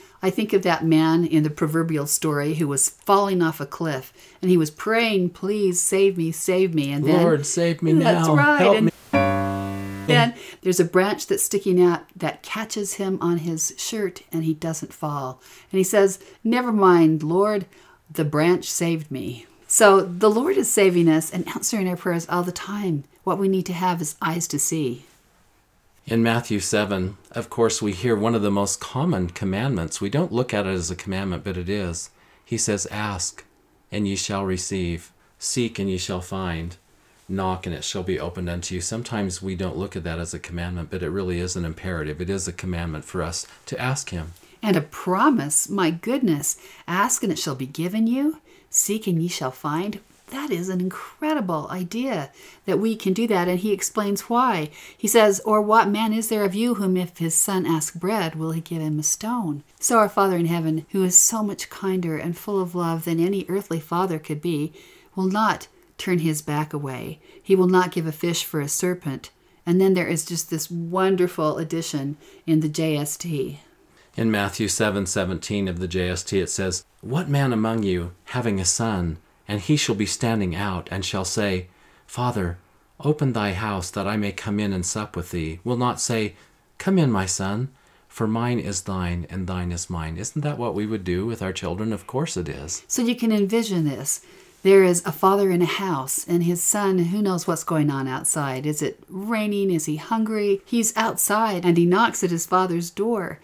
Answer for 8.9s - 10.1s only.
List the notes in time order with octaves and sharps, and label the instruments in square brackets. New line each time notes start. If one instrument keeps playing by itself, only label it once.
[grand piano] G2 C#5 D7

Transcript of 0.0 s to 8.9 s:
I think of that man in the proverbial story who was falling off a cliff and he was praying, Please save me, save me. And then, Lord, save me now. That's right. Help and me.